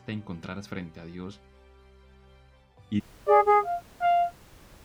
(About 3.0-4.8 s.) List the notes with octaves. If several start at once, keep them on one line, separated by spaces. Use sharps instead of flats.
G#4 D5
G#4
F5
F5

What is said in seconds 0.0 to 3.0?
te encontraras frente a Dios y